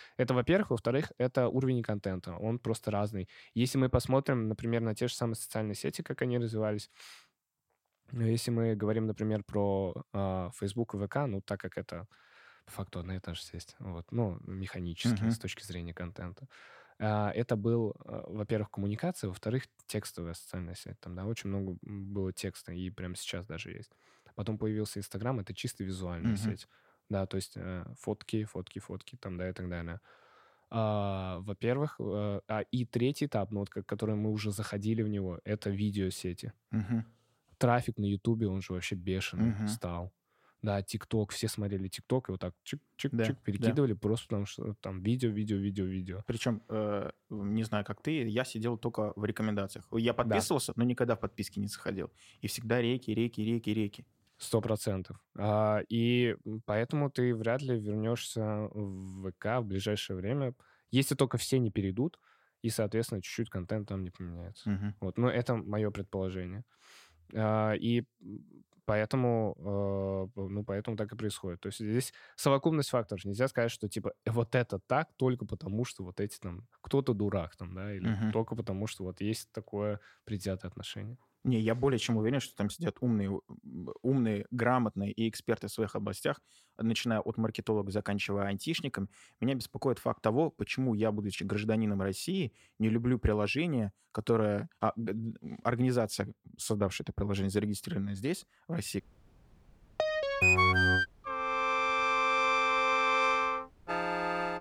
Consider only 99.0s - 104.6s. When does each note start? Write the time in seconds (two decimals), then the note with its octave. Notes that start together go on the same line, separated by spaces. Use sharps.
100.00 D#5
100.23 C#5
100.42 F#2 D#7
100.57 C#6
100.74 G6
101.27 C4 A4 C5 D6
103.88 F3 D#4 G#4 A5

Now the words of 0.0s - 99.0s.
Это, во-первых. Во-вторых, это уровень контента. Он просто разный. Если мы посмотрим, например, на те же самые социальные сети, как они развивались, ну, если мы говорим, например, про а, Facebook и ВК, ну, так как это по факту одна и та же сеть, вот, ну, механически, Мгм. с точки зрения контента, а, это был, а, во-первых, коммуникация, во-вторых, текстовая социальная сеть. Там, да, очень много было текста, и прямо сейчас даже есть. Потом появился Инстаграм, это чисто визуальная Мгм. сеть. Да, то есть э, фотки, фотки, фотки, там, да, и так далее. А, во-первых, э, а, и третий этап, ну, вот, который мы уже заходили в него, это видеосети Мгм. трафик на Ютубе, он же вообще бешеный Мгм. стал. Да, ТикТок, все смотрели ТикТок, и вот так Да, чик-чик-чик да. перекидывали, просто потому что там видео, видео, видео, видео. Причем, э, не знаю, как ты, я сидел только в рекомендациях. Я подписывался, но никогда в подписки не заходил. И всегда реки, реки, реки, реки. Сто процентов. А, и поэтому ты вряд ли вернешься в ВК в ближайшее время, если только все не перейдут, и, соответственно, чуть-чуть контент там не поменяется. Мгм. Вот, но это мое предположение. А, И поэтому, э, ну, поэтому так и происходит. То есть здесь совокупность факторов. Нельзя сказать, что, типа, «Э, вот это так только потому, что вот эти там... Кто-то дурак там, да, или Мгм. только потому, что вот есть такое предвзятое отношение. Не, я более чем уверен, что там сидят умные, умные, грамотные и эксперты в своих областях, начиная от маркетолога, заканчивая айтишником. Меня беспокоит факт того, почему я, будучи гражданином России, не люблю приложение, которое... А, организация, создавшая это приложение, зарегистрированная здесь, в России.